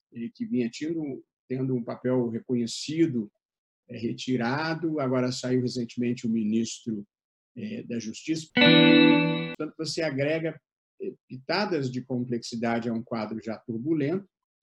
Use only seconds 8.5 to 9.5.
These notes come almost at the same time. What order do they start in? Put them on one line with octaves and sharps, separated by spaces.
B3 D4 E3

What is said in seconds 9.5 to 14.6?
Portanto, você agrega é, pitadas de complexidade a um quadro já turbulento.